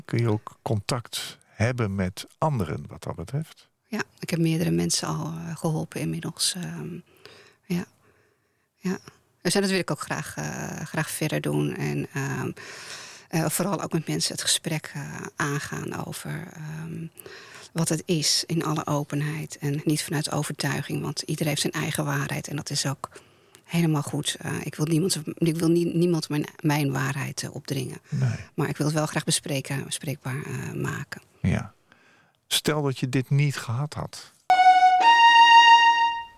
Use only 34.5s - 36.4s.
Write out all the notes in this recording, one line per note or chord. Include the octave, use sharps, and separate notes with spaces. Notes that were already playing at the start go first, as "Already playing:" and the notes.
Already playing: F#5
A#5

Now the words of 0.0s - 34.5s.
Kun je ook contact hebben met anderen wat dat betreft? Ja, ik heb meerdere mensen al eh, geholpen inmiddels. Ehm. Ja. Dus dat wil ik ook graag, eh, graag verder doen. En ehm, eh, vooral ook met mensen het gesprek eh, aangaan over ehm, wat het is in alle openheid. En niet vanuit overtuiging, want iedereen heeft zijn eigen waarheid. En dat is ook helemaal goed. Ik wil niemand, ik wil nie- niemand mijn, mijn waarheid opdringen. Nee. Maar ik wil het wel graag bespreken, bespreekbaar maken. Ja. Stel dat je dit niet gehad had.